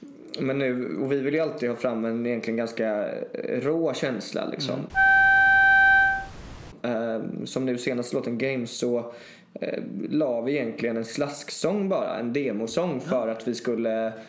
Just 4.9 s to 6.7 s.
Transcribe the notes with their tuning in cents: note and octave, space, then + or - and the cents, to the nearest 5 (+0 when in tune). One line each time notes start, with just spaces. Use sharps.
G5 -15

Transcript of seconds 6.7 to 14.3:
Eh, som nu senaste låten Games så eh, la vi egentligen en slasksång bara, en demosång för att vi skulle